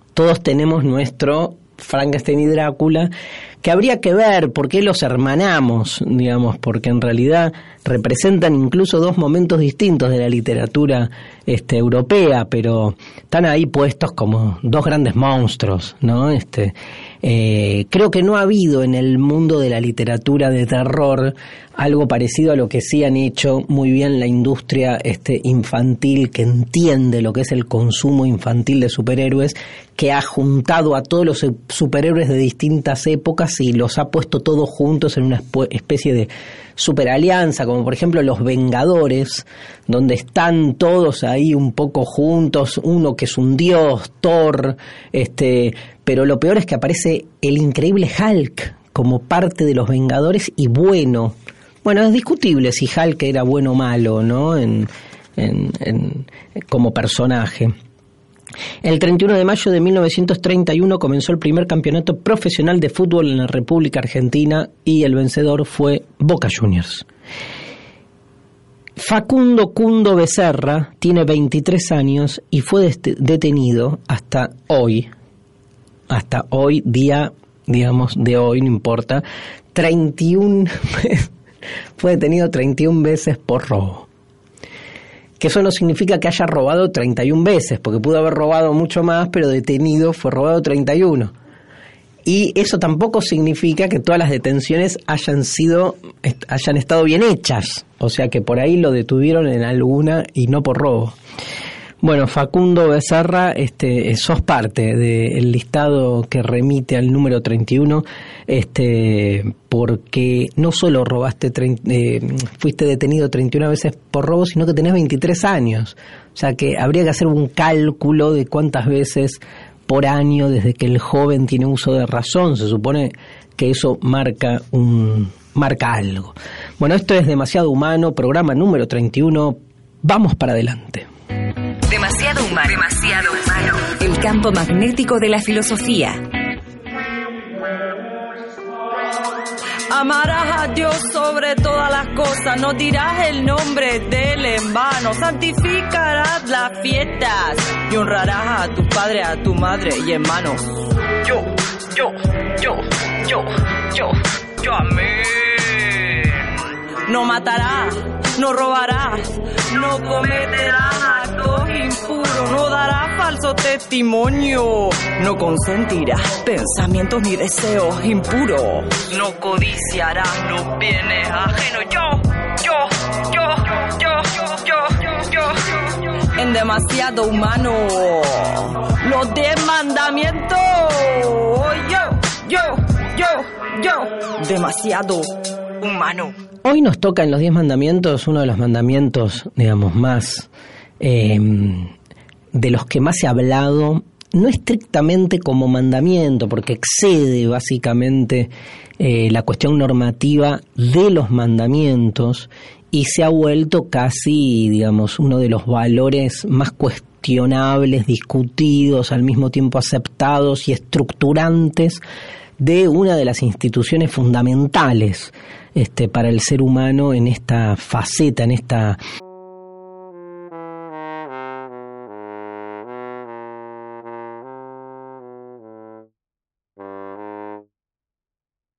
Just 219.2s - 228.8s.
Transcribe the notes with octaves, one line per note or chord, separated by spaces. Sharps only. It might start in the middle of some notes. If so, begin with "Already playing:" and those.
Already playing: F#3
F3
E3
D#3
C3
B2
G#2
B2
A#2
A#2
C3
B2
A2
G2
G#2